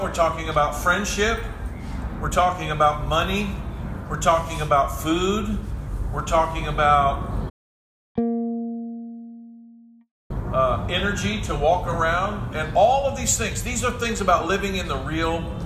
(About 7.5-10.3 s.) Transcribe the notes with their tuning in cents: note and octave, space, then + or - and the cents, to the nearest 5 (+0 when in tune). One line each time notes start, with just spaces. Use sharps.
A#3 -5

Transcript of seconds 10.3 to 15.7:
uh, energy to walk around. And all of these things. These are things about living in the real